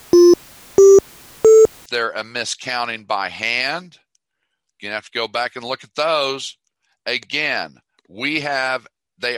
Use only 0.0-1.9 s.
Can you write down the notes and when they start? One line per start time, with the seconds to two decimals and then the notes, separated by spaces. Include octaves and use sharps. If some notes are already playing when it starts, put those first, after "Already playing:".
0.13 F4
0.78 G4
1.45 A4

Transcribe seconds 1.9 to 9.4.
there a miscounting by hand? Going to have to go back and look at those. Again, we have, they